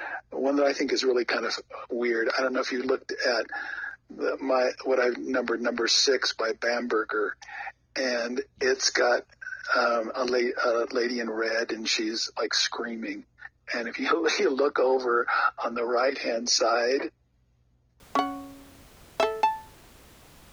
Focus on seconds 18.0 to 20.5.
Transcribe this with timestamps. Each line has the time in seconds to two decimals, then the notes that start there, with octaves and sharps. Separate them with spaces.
18.15 C#4 F#5
19.20 A4 E5
19.43 A5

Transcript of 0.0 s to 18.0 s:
One that I think is really kind of weird. I don't know if you looked at the, my what I've numbered number six by Bamberger, and it's got um, a, la- a lady in red and she's like screaming. And if you, you look over on the right hand side,